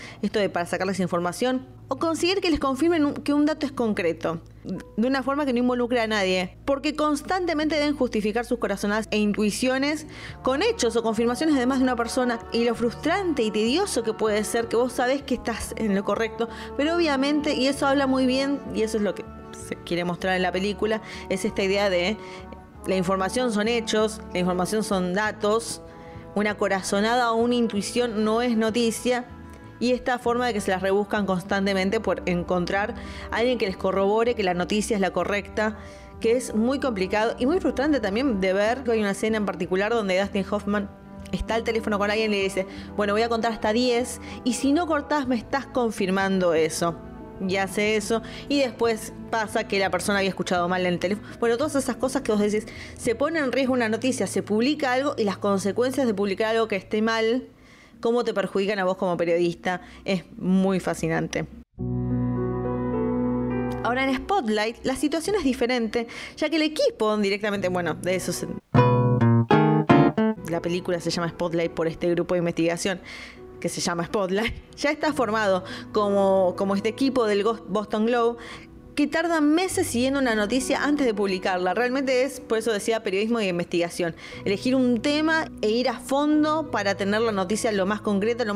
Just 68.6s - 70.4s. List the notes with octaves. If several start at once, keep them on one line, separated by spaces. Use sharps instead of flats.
C#2 B2 B4
A#2
D#3 A3 G#4
C#2 D3 D#3 A#3 C#4 F4
A3